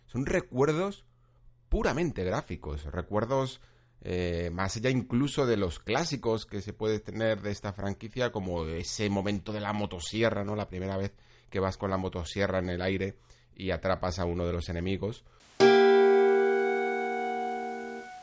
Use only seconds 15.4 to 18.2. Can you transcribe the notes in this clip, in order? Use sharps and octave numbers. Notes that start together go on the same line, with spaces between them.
A#3 E4 G4 F#5